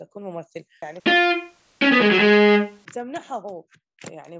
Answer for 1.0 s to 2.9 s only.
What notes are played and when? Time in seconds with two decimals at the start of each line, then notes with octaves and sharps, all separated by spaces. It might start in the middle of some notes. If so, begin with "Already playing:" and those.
1.07 F4
1.82 C#4
1.92 B3
2.01 G#3
2.11 F#3
2.20 G#3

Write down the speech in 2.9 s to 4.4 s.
تمنحه يعني